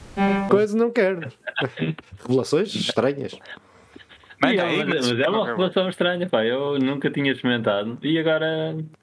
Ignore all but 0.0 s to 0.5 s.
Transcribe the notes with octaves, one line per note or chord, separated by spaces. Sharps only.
G3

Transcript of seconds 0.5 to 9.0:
coisas não quero. Revelações estranhas. E é, mas, mas é uma revelação estranha, pá. Eu nunca tinha experimentado e agora